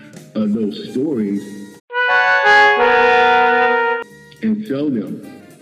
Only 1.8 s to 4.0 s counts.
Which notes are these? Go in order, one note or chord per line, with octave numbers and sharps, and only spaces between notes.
B4
C#5 F#5 A5
G#4
B3 A#4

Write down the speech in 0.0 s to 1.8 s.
uh, those stories